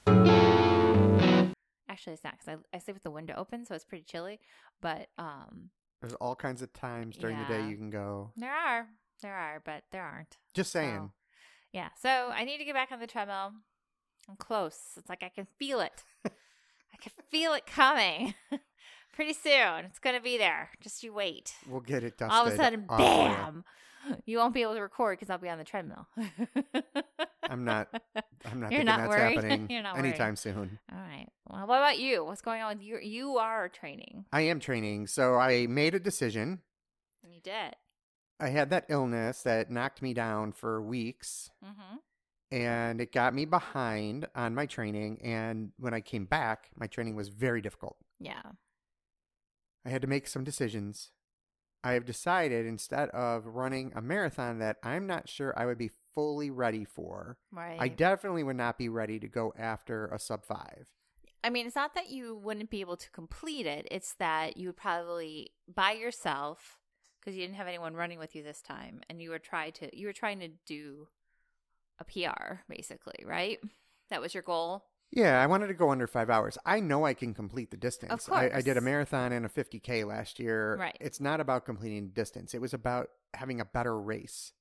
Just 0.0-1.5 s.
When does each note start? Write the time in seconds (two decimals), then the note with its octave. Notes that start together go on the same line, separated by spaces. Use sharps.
0.07 F#2 A2 G#4
0.26 F4 A4
0.94 G2
1.19 E3 F#3 B3